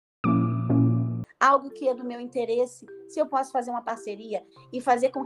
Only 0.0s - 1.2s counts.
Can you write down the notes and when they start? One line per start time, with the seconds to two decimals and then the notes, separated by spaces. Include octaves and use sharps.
0.24 A#2 F3 A#3 C#4 E4 D6
0.69 A#2 F3 A#3 C#4 E4